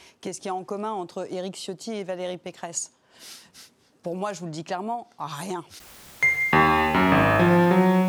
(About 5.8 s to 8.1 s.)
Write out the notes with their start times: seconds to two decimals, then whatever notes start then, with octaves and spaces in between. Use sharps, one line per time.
6.23 C7
6.53 D#2
6.94 F#2
7.12 G#1
7.39 F3
7.71 F#3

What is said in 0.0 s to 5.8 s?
Qu'est-ce qu'il y a en commun entre Éric Ciotti et Valérie Pécresse? Pour moi, je vous le dis clairement, rien.